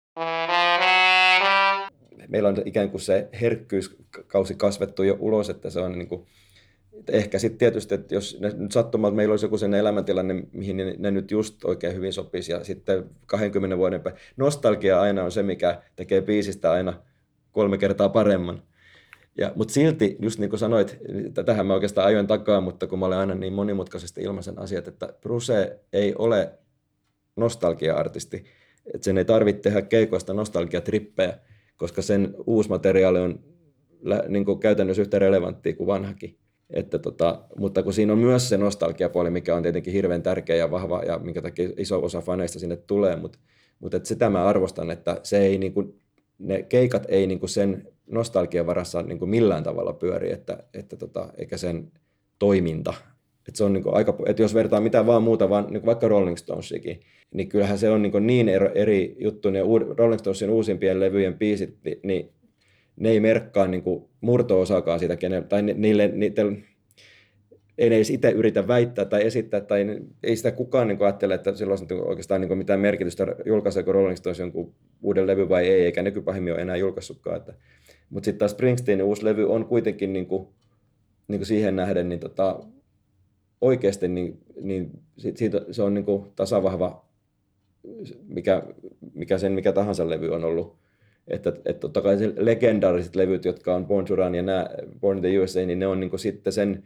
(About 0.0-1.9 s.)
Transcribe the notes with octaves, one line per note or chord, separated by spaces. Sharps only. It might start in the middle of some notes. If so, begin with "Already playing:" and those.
E3
F3
F#3
G3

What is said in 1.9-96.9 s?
meillä on ikään kuin se herkkyyskausi kasvettu jo ulos, että se on niin kuin, ehkä sitten tietysti, että jos ne, nyt sattumalta meillä olisi joku sen elämäntilanne, mihin ne, ne nyt just oikein hyvin sopisi, ja sitten 20 vuoden päin. Nostalgia aina on se, mikä tekee biisistä aina kolme kertaa paremman. Ja, mutta silti, just niin kuin sanoit, tähän mä oikeastaan ajoin takaa, mutta kun mä olen aina niin monimutkaisesti ilmaisen asiat, että Bruce ei ole nostalgia-artisti. Että sen ei tarvitse tehdä keikoista nostalgiatrippejä, koska sen uusi materiaali on niin kuin käytännössä yhtä relevanttia kuin vanhakin. Että tota, mutta kun siinä on myös se nostalgiapuoli, mikä on tietenkin hirveän tärkeä ja vahva ja minkä takia iso osa faneista sinne tulee, mutta, mutta että sitä mä arvostan, että se ei niin kuin, ne keikat ei niin kuin sen nostalgian varassa niin kuin millään tavalla pyöri, että, että tota, eikä sen toiminta. Että se on niin kuin aika, että jos vertaa mitään vaan muuta, vaan niin kuin vaikka Rolling Stonesikin, niin kyllähän se on niin, kuin niin eri, eri juttu. Ne Rolling Stonesin uusimpien levyjen biisit, niin, ne ei merkkaa niin kuin murto-osakaan siitä, kenelle, tai niille, niille, ei ne edes itse yritä väittää tai esittää, tai ei sitä kukaan niin ajattele, että sillä olisi oikeastaan niin mitään merkitystä, julkaiseeko Rolling Stones jonkun uuden levy vai ei, eikä nykypahimmin ole enää julkaissutkaan. Että. Mutta sitten taas Springsteenin uusi levy on kuitenkin niin kuin, niin kuin siihen nähden niin tota, oikeasti niin, niin siitä, se on niin kuin tasavahva, mikä, mikä sen mikä tahansa levy on ollut. Että, että totta kai se legendaariset levyt, jotka on Born to Run ja nämä Born in the USA, niin ne on niin kuin sitten sen